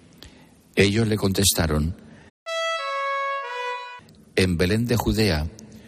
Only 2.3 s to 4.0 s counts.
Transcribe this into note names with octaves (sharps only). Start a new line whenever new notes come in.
E5
C#5
B4